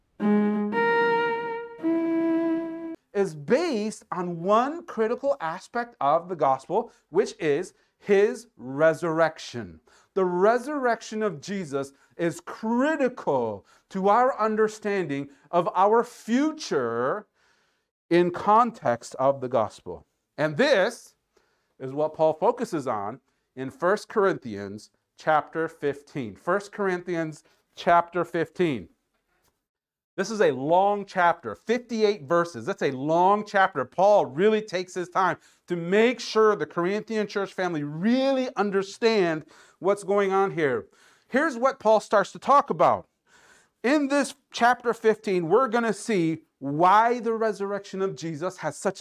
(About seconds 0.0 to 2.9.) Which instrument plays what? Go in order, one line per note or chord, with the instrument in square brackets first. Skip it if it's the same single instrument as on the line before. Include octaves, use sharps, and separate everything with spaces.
[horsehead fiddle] G#3
A#4
E4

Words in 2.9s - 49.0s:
is based on one critical aspect of the gospel, which is his resurrection. The resurrection of Jesus is critical to our understanding of our future in context of the gospel. And this is what Paul focuses on in 1 Corinthians chapter 15. 1 Corinthians chapter 15. This is a long chapter, 58 verses. That's a long chapter. Paul really takes his time to make sure the Corinthian church family really understand what's going on here. Here's what Paul starts to talk about. In this chapter 15, we're going to see why the resurrection of Jesus has such